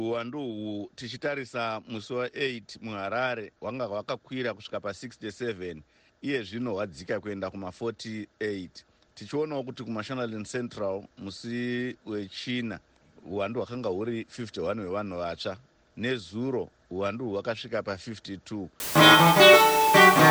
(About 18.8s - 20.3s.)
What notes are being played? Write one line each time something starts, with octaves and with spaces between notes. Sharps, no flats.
D#2 A2 D#4
E3
G3 F#4
A4
F#3 F#4 G4
F2 B2 D#3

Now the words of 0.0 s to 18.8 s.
uwandu uhu tichitarisa musi wa8 muharare hwanga hwakakwira kusvika pa67 iye zvino hwadzika kuenda kuma48 tichionawo kuti kumashonaland central musi wechina uwandu hwakanga huri 51 hwevanhu vatsva nezuro uwandu hwakasvika pa52